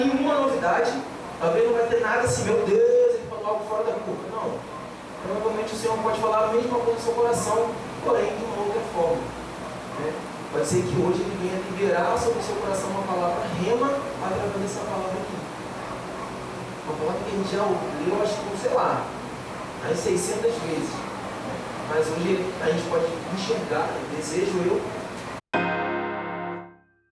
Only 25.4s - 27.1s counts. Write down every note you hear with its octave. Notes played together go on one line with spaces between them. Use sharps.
C#2 G#2 F3 G6 D#7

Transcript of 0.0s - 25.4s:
nenhuma novidade. Talvez não vai ter nada assim, meu Deus, ele falou algo fora da curva. Não. Provavelmente o Senhor pode falar a mesma coisa no seu coração, porém de uma outra forma. Né? Pode ser que hoje ele venha liberar sobre o seu coração uma palavra rema através dessa palavra aqui. Uma palavra que a gente já leu, acho que, sei lá, mais 600 vezes. Mas hoje a gente pode enxergar, desejo eu,